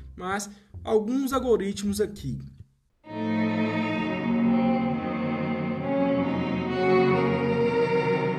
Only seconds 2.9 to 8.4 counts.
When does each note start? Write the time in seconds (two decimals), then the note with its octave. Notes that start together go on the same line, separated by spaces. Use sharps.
3.07 A2 F3 A3 D#4
3.98 D#2 C#3 F#3 A#3
4.43 C4
4.88 F#2 D#3 F#3 A#3 C4
5.78 F2 C3 F#3 A#3 C#4
6.24 D#4
6.69 F2 C#3 F#3 A#3 F#4
7.15 A#4
7.60 C3 D#3 F#3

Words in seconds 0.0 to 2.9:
mas alguns algoritmos aqui.